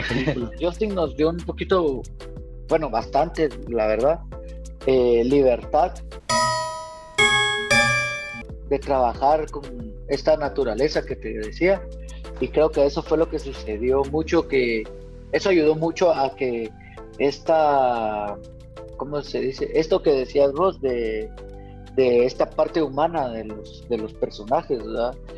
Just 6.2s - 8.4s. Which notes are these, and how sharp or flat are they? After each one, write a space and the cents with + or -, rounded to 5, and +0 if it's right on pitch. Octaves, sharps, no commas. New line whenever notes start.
D#5 +30 B5 -10
G#4 +0 C#6 -30
D5 +0 G#5 -25 D6 +0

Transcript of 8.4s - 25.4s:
de trabajar con esta naturaleza que te decía. Y creo que eso fue lo que sucedió mucho, que eso ayudó mucho a que esta, ¿cómo se dice? Esto que decías vos de, de esta parte humana de los, de los personajes, ¿verdad?